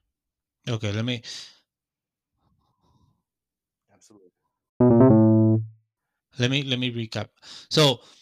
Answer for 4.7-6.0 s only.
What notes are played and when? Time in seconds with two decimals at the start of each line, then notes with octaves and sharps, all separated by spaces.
4.80 B2
4.90 A#2
5.00 C3
5.10 A2